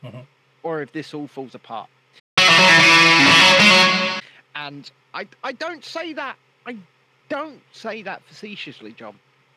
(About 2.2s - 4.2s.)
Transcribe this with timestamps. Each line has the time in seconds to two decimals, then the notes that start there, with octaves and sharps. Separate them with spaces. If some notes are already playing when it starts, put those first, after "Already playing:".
2.38 F#3
2.49 E3
2.59 F#3
2.69 E3
2.79 E3
3.19 C#3
3.26 F#3
3.30 E3
3.40 F#3
3.60 G#3
3.71 F#3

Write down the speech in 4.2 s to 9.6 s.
And I, I don't say that, I don't say that facetiously, John,